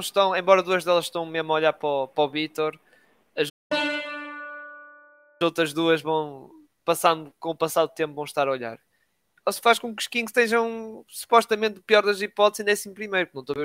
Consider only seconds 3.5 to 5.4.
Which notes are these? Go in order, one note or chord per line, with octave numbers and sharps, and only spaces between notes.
D4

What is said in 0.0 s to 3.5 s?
estão, embora duas delas estão mesmo a olhar para o, para o Vitor, as